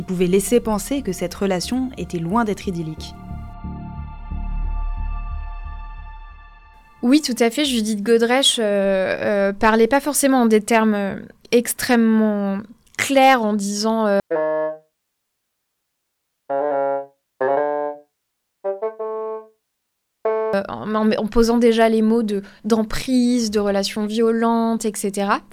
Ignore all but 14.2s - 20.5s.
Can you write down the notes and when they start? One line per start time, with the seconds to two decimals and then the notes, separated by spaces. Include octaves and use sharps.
14.31 E3
14.35 D#3
16.49 C#3
16.60 D3
16.71 C#3
17.41 C3
17.48 C#3
17.56 D3
18.64 G3
18.82 A3
19.00 A3
20.25 A3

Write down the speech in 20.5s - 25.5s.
en, posant déjà les mots de d'emprise, de relations violentes, etc.